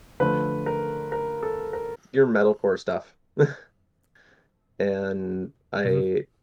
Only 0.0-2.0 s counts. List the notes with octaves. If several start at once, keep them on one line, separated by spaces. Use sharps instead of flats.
D3 F3 A3 B4
A#4
A#4
A4
A#4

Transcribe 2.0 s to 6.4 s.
your metalcore stuff, and I Mhm.